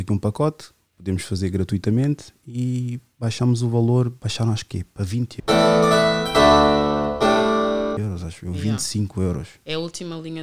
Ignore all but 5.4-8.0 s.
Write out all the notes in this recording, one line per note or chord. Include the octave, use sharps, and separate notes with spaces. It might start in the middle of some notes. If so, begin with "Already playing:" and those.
A2 E3 B3 A4 D5
D5
B4 E5
G5
D2 D3 A3 D4 B4 E5
A2 G3 D4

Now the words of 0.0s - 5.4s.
aqui um pacote, podemos fazer gratuitamente e baixamos o valor, baixaram acho que para 20